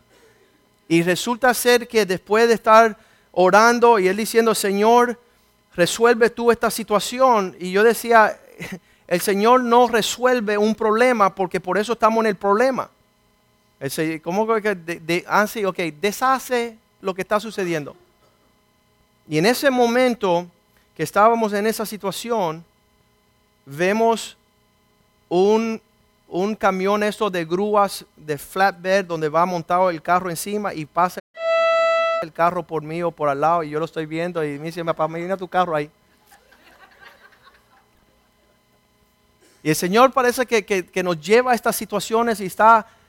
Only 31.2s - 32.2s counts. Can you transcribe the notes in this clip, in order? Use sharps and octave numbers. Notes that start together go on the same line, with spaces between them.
E5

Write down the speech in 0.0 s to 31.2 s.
Y resulta ser que después de estar orando y él diciendo, Señor, resuelve tú esta situación. Y yo decía, el Señor no resuelve un problema porque por eso estamos en el problema. ¿Cómo que de, ah, ok, deshace lo que está sucediendo? Y en ese momento que estábamos en esa situación, vemos un, un camión esto de grúas de flatbed donde va montado el carro encima y pasa